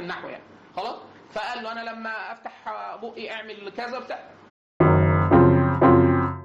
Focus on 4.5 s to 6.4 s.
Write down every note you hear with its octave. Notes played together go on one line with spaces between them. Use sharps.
F#1 F#2 D#3
F#2 C#3 F3 C4 F4
F#2 C#3 F3 C4 F4